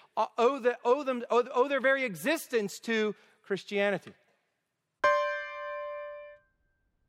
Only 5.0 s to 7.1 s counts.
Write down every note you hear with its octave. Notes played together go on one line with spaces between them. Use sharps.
D5 C6 G6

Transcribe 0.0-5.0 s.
owe, the, owe, them, owe their very existence to Christianity.